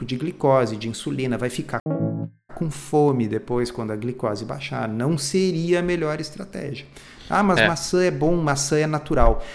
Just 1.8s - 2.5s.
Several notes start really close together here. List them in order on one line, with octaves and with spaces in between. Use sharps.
D#3 C#4 E3 A2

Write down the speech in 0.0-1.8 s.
de glicose, de insulina, vai ficar